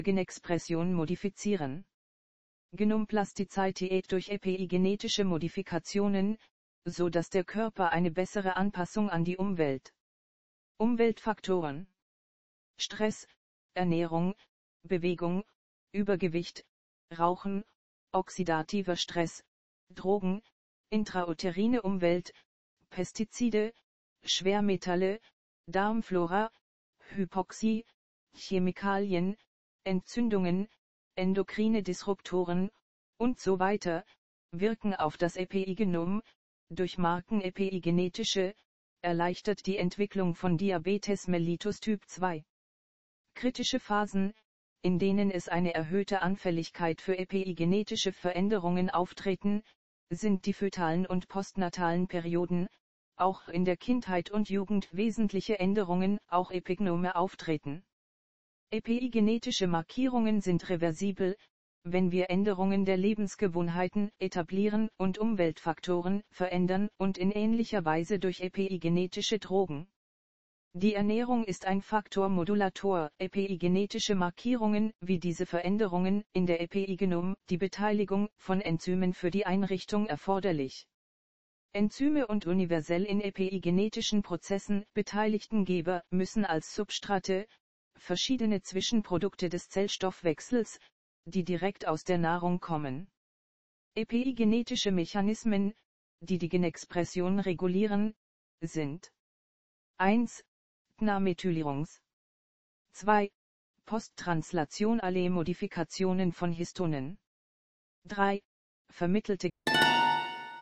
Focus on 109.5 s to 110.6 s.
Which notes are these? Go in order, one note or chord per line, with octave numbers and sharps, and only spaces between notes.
A5
F#5
A#5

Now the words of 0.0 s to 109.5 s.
Genexpression modifizieren. Genomplastizität durch epigenetische Modifikationen, so dass der Körper eine bessere Anpassung an die Umwelt. Umweltfaktoren Stress, Ernährung, Bewegung, Übergewicht, Rauchen, oxidativer Stress, Drogen, intrauterine Umwelt, Pestizide, Schwermetalle, Darmflora, Hypoxie, Chemikalien, Entzündungen, endokrine Disruptoren und so weiter, wirken auf das Epigenom, durch Marken epigenetische, erleichtert die Entwicklung von Diabetes mellitus Typ 2. Kritische Phasen, in denen es eine erhöhte Anfälligkeit für epigenetische Veränderungen auftreten, sind die fötalen und postnatalen Perioden, auch in der Kindheit und Jugend wesentliche Änderungen, auch Epignome auftreten. Epigenetische Markierungen sind reversibel, wenn wir Änderungen der Lebensgewohnheiten etablieren und Umweltfaktoren verändern und in ähnlicher Weise durch epigenetische Drogen. Die Ernährung ist ein Faktormodulator, epigenetische Markierungen wie diese Veränderungen in der Epigenom, die Beteiligung von Enzymen für die Einrichtung erforderlich. Enzyme und universell in epigenetischen Prozessen beteiligten Geber müssen als Substrate, verschiedene Zwischenprodukte des Zellstoffwechsels, die direkt aus der Nahrung kommen. Epigenetische Mechanismen, die die Genexpression regulieren, sind 1. DNA-Methylierungs. 2. Posttranslation alle Modifikationen von Histonen. 3. Vermittelte